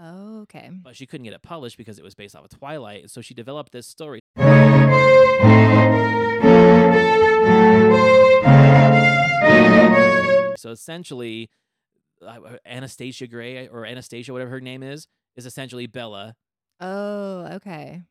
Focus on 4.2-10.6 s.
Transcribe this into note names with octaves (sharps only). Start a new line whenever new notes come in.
C#3 A3 D#4 C#5
C5
A2 A3 C4 D#4 C5
A#4
F3 A#3 C#4 A4
A4
A2 F#3 A3 A4
C5
C#3 A3 C4 D#4 F5
F5
A#2 F#3 A3 D#4 D#5
C#5